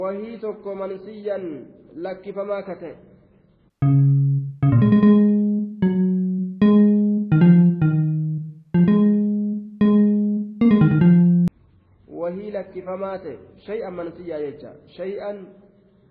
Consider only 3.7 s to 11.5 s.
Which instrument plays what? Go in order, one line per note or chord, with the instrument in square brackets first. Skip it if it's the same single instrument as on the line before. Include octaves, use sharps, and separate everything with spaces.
[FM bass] C#3
C#3
A#2
G#3
G#3
G#3
F#3
G#3
D#3
F3
D#3
F3
G#3
G#3
A#3
G#3
D#3
D#3
F3